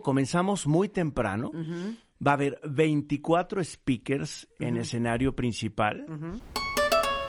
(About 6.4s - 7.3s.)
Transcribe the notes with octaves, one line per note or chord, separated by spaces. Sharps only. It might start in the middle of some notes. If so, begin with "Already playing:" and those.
C#6
D5
E5
C#5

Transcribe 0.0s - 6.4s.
Comenzamos muy temprano. Va a haber 24 speakers en escenario principal.